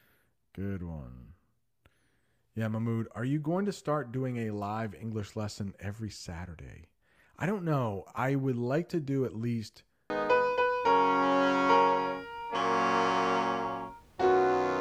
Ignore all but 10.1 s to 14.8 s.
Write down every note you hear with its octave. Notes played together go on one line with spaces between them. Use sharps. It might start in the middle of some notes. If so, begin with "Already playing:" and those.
Already playing: D#3 G#3 B3 D#4
B4
B4
C#3 F#3 C#4 A#4
A#4
A#2 F#3 A#3 C#4
F#2 D#3 F#3 B3 F4 F#4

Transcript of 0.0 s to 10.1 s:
Good one. Yeah, Mahmood, are you going to start doing a live English lesson every Saturday? I don't know. I would like to do at least